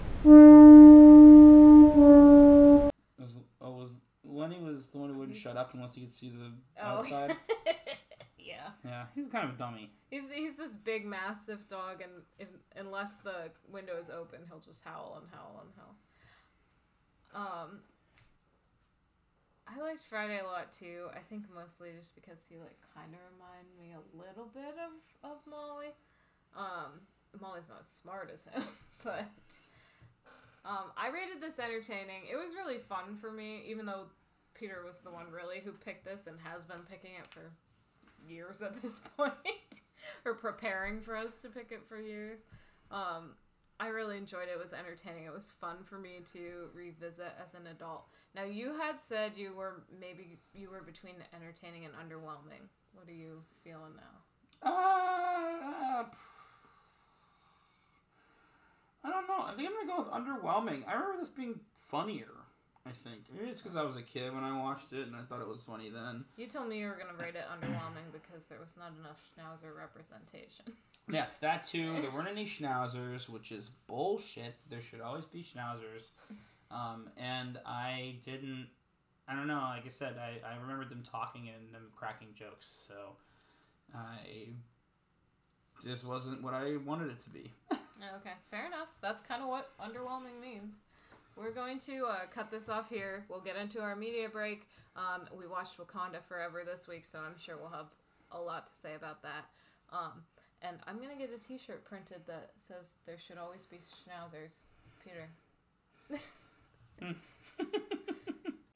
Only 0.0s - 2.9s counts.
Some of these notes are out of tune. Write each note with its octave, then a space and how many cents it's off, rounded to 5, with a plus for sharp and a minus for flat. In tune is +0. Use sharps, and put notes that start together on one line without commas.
D4 +40
D4 -35